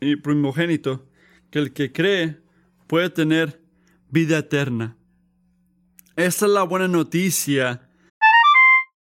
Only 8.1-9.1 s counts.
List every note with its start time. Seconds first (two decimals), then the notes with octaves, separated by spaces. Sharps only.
8.22 A5
8.33 A#5
8.44 D6
8.54 C6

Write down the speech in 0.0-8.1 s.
primogénito, que el que cree puede tener vida eterna. Esa es la buena noticia